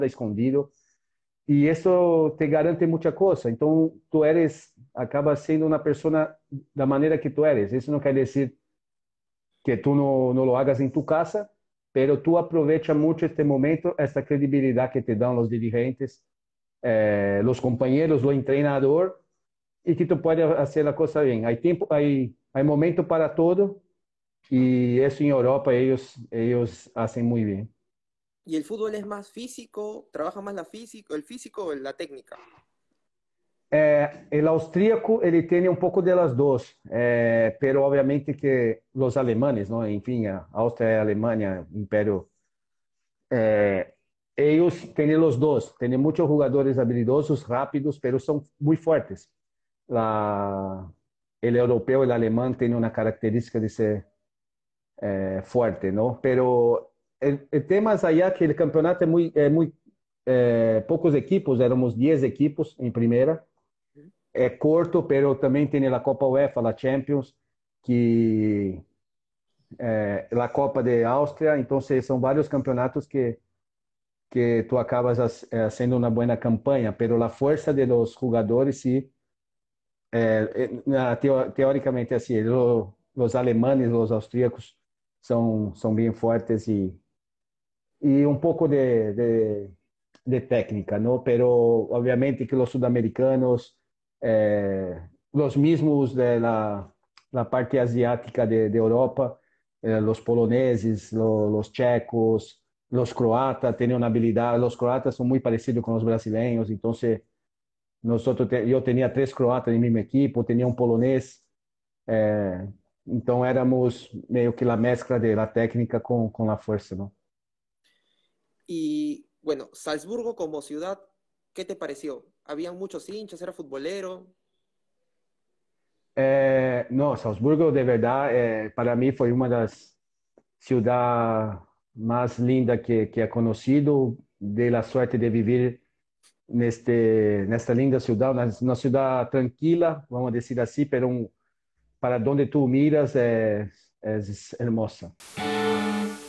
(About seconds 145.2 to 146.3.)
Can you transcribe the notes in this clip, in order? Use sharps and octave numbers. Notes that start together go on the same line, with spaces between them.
G#3 D4 A4 F#5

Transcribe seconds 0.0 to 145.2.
escondido e isso te garante muita coisa. Então, tu eres, acaba sendo uma pessoa da maneira que tu eres. Isso não quer dizer que tu não, não lo hagas em tu casa, pero tu aprovecha muito este momento, esta credibilidade que te dão os dirigentes, eh, os companheiros, o treinador, e que tu pode fazer a coisa bem. Há tempo, há, há momento para todo, e isso em Europa eles eles fazem muito bem. ¿Y el fútbol es más físico? ¿Trabaja más la físico, el físico o la técnica? É, el austríaco ele tem um pouco delas duas, é, pero obviamente que os alemães, não, enfim, a Áustria e a Alemanha, Império, é, eles têm os dois, habilidosos, rápidos, pero muito fortes. la, el europeo, el alemán tiene una característica de ser eh, fuerte, ¿no? Pero tema es allá que el campeonato es muy, eh, muy eh, pocos equipos, éramos 10 equipos en primera, es corto, pero también tiene la Copa UEFA, la Champions, que eh, la Copa de Austria, entonces son varios campeonatos que que tú acabas haciendo una buena campaña, pero la fuerza de los jugadores sí, eh, eh teóricamente así, lo, los alemanes, los austríacos son, son bien fuertes y, y un poco de, de, de técnica, ¿no? Pero obviamente que los sudamericanos, eh, los mismos de la, la parte asiática de, de Europa, eh, poloneses, lo, los checos, croatas tienen una habilidad, los croatas son muy parecidos con los brasileños, entonces nosotros, yo tenía tres croatas en mi equipo, tenía un polonés, eh, entonces éramos medio que la mezcla de la técnica con, con la fuerza, ¿no? Y bueno, Salzburgo como ciudad, ¿qué te pareció? ¿Habían muchos hinchas? ¿Era futbolero? Eh, no, Salzburgo de verdad eh, para mí fue una de las ciudades más linda que, que he conocido, de la suerte de vivir neste, nesta linda ciudad, una ciudad tranquila, vamos a decir así, pero un, para donde tú miras es, es hermosa.